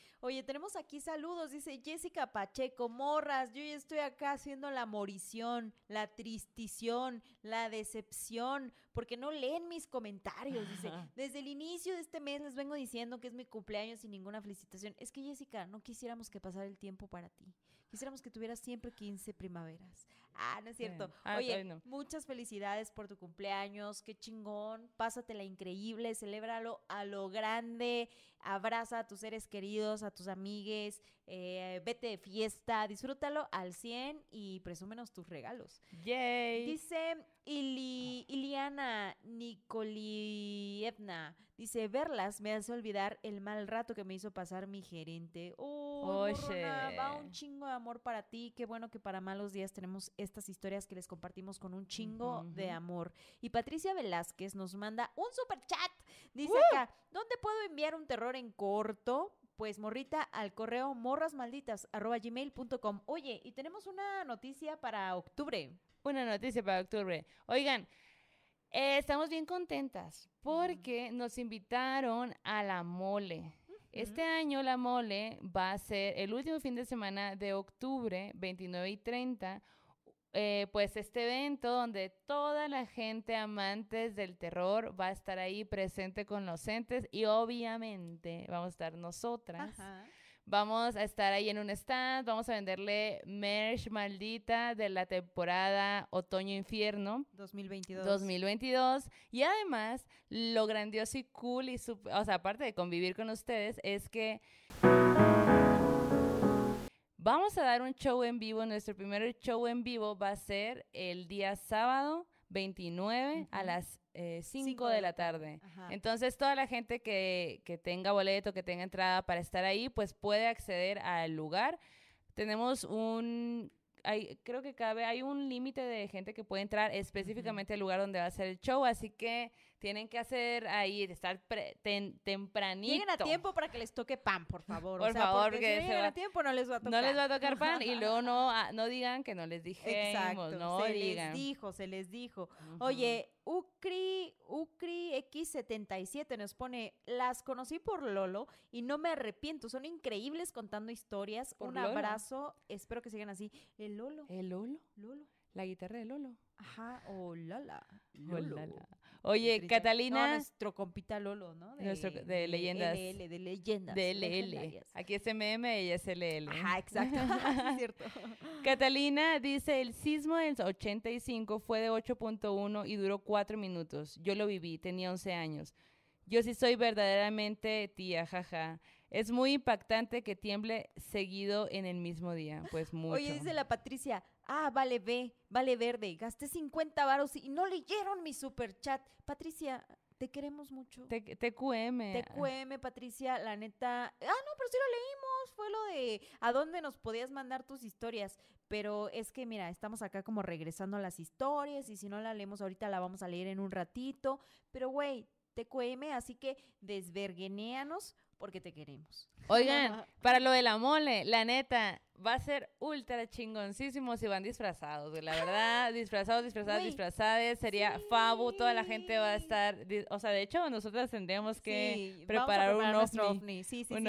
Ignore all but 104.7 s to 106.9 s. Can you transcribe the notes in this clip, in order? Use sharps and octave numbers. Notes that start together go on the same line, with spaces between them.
B2 F#3 B3 E4
A2 G#3 D#4
E2 C#3 E3 G#3
D#2 C#3 E3 B3
E2 B2 A3 C#4
B2 G#3 C#4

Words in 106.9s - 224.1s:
vamos a dar un show en vivo, nuestro primer show en vivo va a ser el día sábado 29 a las 5 Cinco de la tarde. Ajá. Entonces, toda la gente que, que tenga boleto, que tenga entrada para estar ahí, pues puede acceder al lugar. Tenemos un, hay, creo que cabe, hay un límite de gente que puede entrar específicamente al lugar donde va a ser el show, así que tienen que hacer ahí, estar pre- tem- tempranito. Lleguen a tiempo para que les toque pan, por favor. Por o sea, favor, porque si no llegan va- a tiempo no les va a tocar. No les va a tocar pan y luego no, ah, no digan que no les dijimos, Exacto, no se digan. les dijo, se les dijo. Oye, Ucri, Ucri X77 nos pone, las conocí por Lolo y no me arrepiento, son increíbles contando historias. Por Un Lolo. abrazo, espero que sigan así. El Lolo, El Lolo, Lolo. la guitarra de Lolo. Ajá, o Lala. Lolo. la, la. Oye, Triste. No, Catalina nuestro compita Lolo, ¿no? Nuestro- de leyendas. LL, de leyendas. de LL. Aquí es MM, ella es LL. Ajá, exacto. Es cierto. Catalina dice, el sismo del 85 fue de 8.1 y duró 4 minutos. Yo lo viví, tenía 11 años. Yo sí soy verdaderamente tía, jaja. Es muy impactante que tiemble seguido en el mismo día. Pues mucho. Oye, dice la Patricia, ah, vale B, vale verde, gasté 50 varos y no leyeron mi super chat. Patricia, te queremos mucho. T- TQM. TQM, Patricia, la neta. Ah, no, pero sí lo leímos. Fue lo de a dónde nos podías mandar tus historias. Pero es que, mira, estamos acá como regresando a las historias y si no la leemos ahorita la vamos a leer en un ratito. Pero, güey, TQM, así que desverguenéanos porque te queremos. Oigan, para lo de la mole, la neta, va a ser ultra chingoncísimo si van disfrazados, güey. La verdad, disfrazados, disfrazadas, disfrazadas, sería fabu, toda la gente va a estar, o sea, de hecho, nosotras tendríamos que Sí, preparar, un ovni, Sí, sí, un sí.